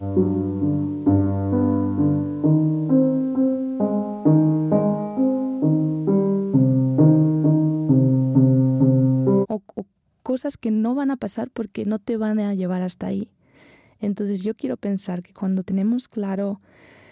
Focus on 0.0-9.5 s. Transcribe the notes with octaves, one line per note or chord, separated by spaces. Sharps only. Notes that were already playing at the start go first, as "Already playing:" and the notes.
Already playing: G2
F#3
D3
G2
B3
D3
D#3
C4
C4
G#3
D#3
G#3
C4
D#3
G3
C3
D#3
D#3
C3
C3
C3
G3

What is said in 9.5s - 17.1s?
O, o, cosas que no van a pasar porque no te van a llevar hasta ahí. Entonces yo quiero pensar que cuando tenemos claro